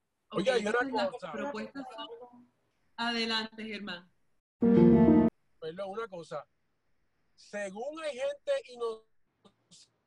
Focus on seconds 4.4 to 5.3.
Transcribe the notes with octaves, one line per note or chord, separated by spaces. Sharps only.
G3 A#3
F3
F3 A3
D#4